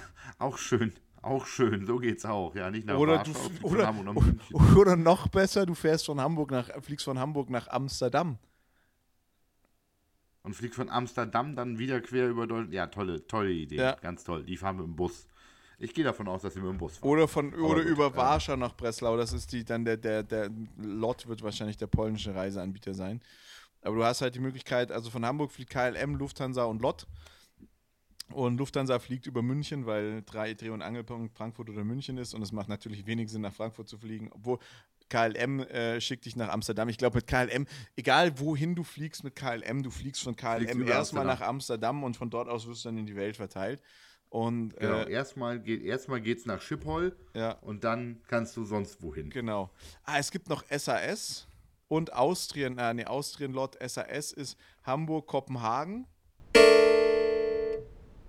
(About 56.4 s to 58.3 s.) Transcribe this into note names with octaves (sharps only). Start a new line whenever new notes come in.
A3 D4 A#4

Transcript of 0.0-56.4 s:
auch schön, auch schön, so geht's auch. Ja, nicht nach oder Warschau, du, oder, nach München. Oder noch besser, du fährst von Hamburg nach, fliegst von Hamburg nach Amsterdam. Und fliegst von Amsterdam dann wieder quer über Deutschland. Ja, tolle, tolle Idee. Ja. Ganz toll. Die fahren mit dem Bus. Ich gehe davon aus, dass sie mit dem Bus fahren. Oder, von, oder gut, über äh, Warschau nach Breslau. Das ist die, dann der, der, der Lot wird wahrscheinlich der polnische Reiseanbieter sein. Aber du hast halt die Möglichkeit, also von Hamburg fliegt KLM, Lufthansa und Lot. Und Lufthansa fliegt über München, weil drei Dreh- und Angelpunkt Frankfurt oder München ist. Und es macht natürlich wenig Sinn, nach Frankfurt zu fliegen. Obwohl KLM äh, schickt dich nach Amsterdam. Ich glaube, mit KLM, egal wohin du fliegst mit KLM, du fliegst von KLM erstmal nach Amsterdam und von dort aus wirst du dann in die Welt verteilt. Und, genau, äh, erstmal geht erstmal geht's nach Schiphol ja. und dann kannst du sonst wohin. Genau. Ah, es gibt noch SAS und Austrian, äh, nee, Austrian Lot SAS ist Hamburg, Kopenhagen,